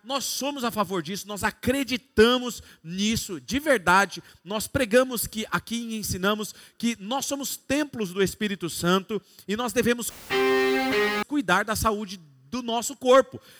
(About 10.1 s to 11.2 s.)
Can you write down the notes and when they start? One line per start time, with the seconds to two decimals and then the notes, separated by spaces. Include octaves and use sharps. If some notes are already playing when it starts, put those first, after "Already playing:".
10.31 C4 G4
10.91 G#3 G#4